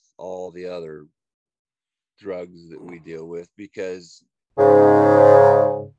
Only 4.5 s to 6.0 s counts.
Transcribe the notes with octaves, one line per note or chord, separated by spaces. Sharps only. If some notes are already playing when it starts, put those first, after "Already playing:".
G#2 C#3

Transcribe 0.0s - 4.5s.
all the other drugs that we deal with because